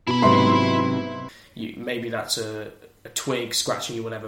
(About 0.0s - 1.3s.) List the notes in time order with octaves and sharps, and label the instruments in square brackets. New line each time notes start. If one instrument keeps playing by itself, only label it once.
[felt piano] B2 [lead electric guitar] E4 B5
[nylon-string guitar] G#2 C3 F#3 [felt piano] B3 D#4 E5 [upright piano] C6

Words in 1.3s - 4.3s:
You maybe that's a, a twig scratching you, whatever.